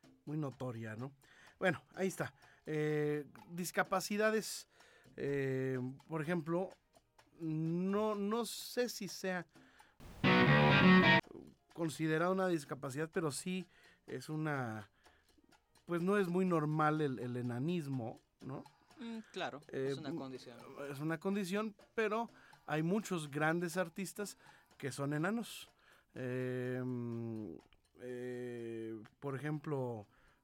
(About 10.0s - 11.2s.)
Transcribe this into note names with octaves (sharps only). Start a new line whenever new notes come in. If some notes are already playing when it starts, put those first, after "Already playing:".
F#3 B3
D2
G3 C#4
F#3
E4 A#4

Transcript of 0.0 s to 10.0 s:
muy notoria, ¿no? Bueno, ahí está. Eh, discapacidades, eh, por ejemplo, no, no sé si sea